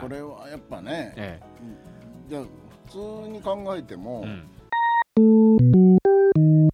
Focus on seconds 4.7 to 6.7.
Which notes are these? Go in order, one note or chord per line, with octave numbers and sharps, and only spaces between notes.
A#5
A3
B2
F#3
G4
D#3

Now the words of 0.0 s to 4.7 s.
これはやっぱね、えじゃあ普通に考えても、え